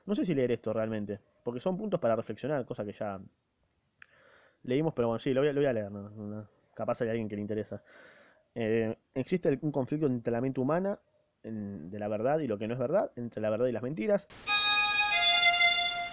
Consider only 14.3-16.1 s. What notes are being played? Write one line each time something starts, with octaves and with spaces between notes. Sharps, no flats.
G#5 D#6
F5